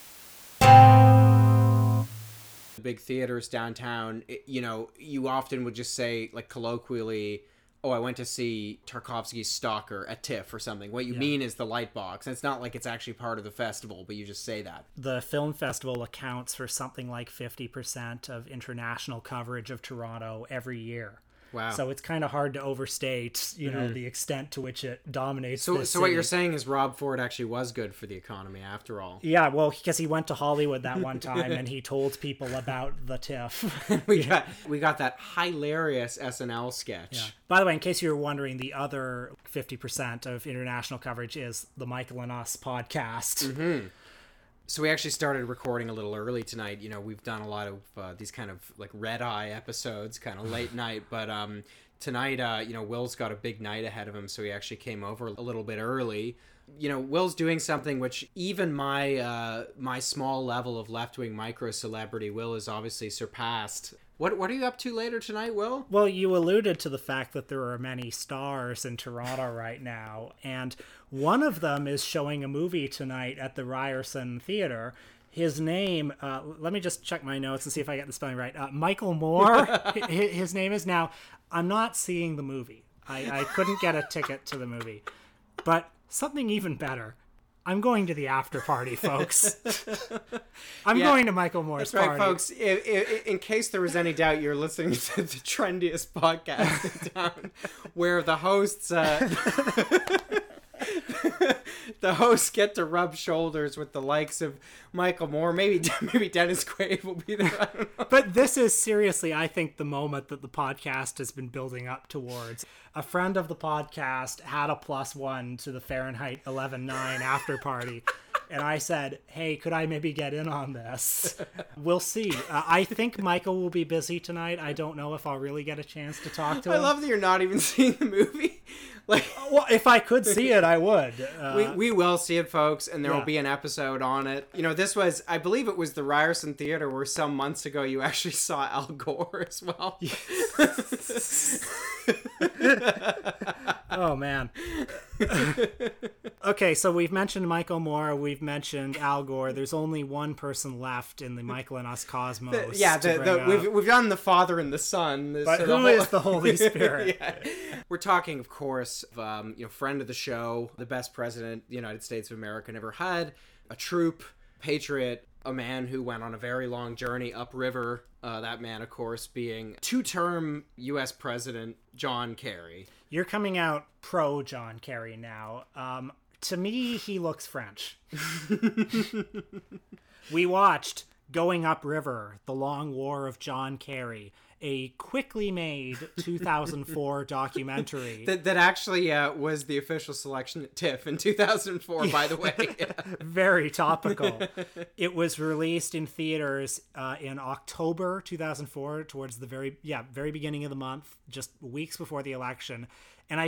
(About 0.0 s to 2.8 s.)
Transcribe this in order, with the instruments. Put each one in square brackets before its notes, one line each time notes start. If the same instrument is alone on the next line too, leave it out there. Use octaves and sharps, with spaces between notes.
[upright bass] A2 [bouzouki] C3 B3 C4